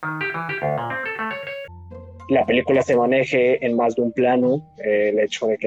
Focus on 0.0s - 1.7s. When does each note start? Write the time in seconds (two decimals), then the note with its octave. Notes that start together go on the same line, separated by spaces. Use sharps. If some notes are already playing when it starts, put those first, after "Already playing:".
0.03 D#3
0.21 G4
0.34 E3
0.49 G4
0.62 D2
0.78 A#2
0.90 C4
1.06 A4
1.19 A3
1.31 C#5
1.47 C#5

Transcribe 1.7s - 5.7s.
la película se maneje en más de un plano, el hecho de que